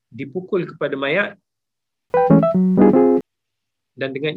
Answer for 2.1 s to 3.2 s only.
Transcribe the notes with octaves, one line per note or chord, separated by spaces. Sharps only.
B4 G5
E3 G#3 A3 C#4
E5
F#3
G3 B3 D4 D#4 F4 G#4
C4 F4 G#4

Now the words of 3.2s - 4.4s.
dan dengan